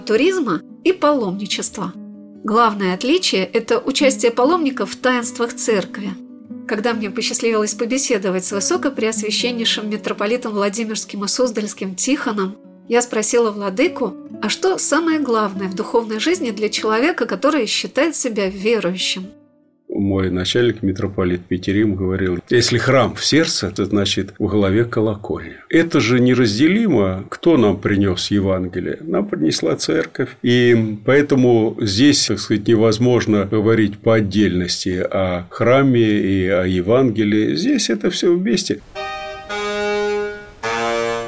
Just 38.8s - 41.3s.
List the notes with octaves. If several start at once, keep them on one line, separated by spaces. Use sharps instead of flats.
G4 D#5
G#3
A#2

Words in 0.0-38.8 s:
туризма и паломничества. Главное отличие– это участие паломников в таинствах церкви– когда мне посчастливилось побеседовать с высокопреосвященнейшим митрополитом Владимирским и Суздальским Тихоном, я спросила владыку, а что самое главное в духовной жизни для человека, который считает себя верующим– мой начальник, митрополит Петерим, говорил, если храм в сердце, это значит в голове колокольня. Это же неразделимо, кто нам принес Евангелие. Нам принесла церковь. И поэтому здесь, так сказать, невозможно говорить по отдельности о храме и о Евангелии. Здесь это все вместе.